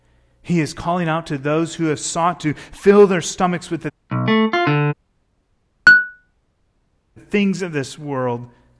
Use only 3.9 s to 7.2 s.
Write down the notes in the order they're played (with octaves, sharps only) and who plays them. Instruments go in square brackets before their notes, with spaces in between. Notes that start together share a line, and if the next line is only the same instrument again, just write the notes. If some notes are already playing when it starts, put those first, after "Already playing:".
[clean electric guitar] B1
A3
F4
D3
[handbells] F#6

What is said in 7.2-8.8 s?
things of this world